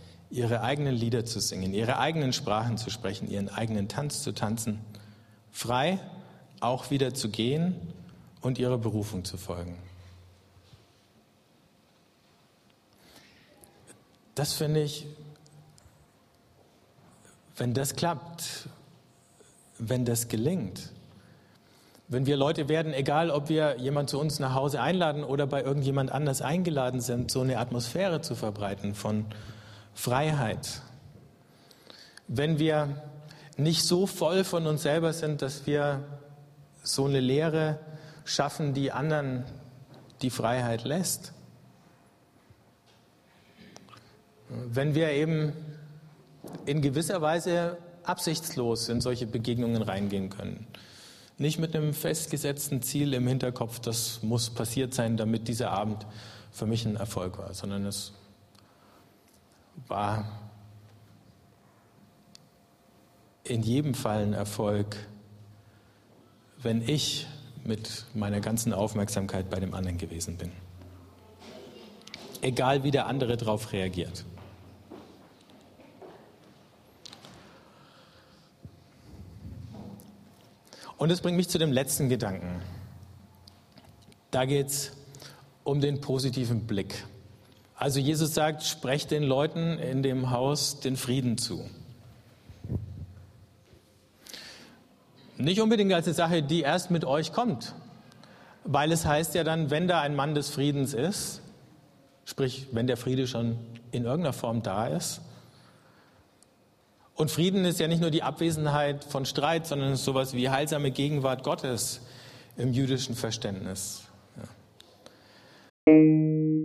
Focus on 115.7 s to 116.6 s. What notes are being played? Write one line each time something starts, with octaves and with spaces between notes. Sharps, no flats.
D#3